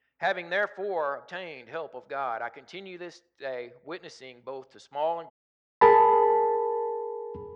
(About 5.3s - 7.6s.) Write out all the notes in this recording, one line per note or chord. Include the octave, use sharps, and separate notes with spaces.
G#4 A#4 A5 B5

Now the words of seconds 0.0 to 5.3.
Having therefore obtained help of God, I continue this day witnessing both to small and